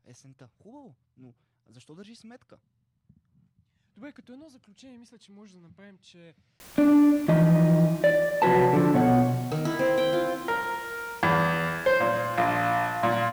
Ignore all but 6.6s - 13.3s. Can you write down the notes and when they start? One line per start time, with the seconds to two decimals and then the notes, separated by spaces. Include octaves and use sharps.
6.78 D4
7.28 E3 F3 D#4 D#5
8.04 D5
8.42 C3 F3 F#3 F#4 B4 A5
8.73 D3 F3
8.94 B2 C#5 F#5
9.52 D#3
9.65 E4
9.79 C4
9.98 G5
10.13 F4
10.48 A#4
11.23 E2
11.86 C5
12.00 A#2
12.38 A#1
13.03 A#2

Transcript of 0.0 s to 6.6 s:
Есента. Хубаво, но защо държи сметка? Добре, като едно заключение, мисля, че може да направим, че